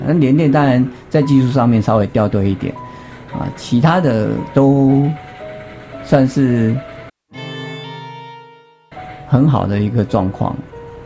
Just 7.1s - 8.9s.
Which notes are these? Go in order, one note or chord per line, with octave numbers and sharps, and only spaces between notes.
C3 D#3 A4
A#4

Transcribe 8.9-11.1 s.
很好的一个状况。